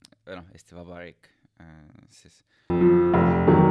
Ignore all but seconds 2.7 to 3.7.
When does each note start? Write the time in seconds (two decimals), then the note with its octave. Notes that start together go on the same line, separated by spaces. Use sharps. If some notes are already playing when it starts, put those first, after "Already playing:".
Already playing: F2 F3
2.81 F3
3.14 F1
3.47 D#3 F#3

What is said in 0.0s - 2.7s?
või noh, Eesti Vabariik äh,, siis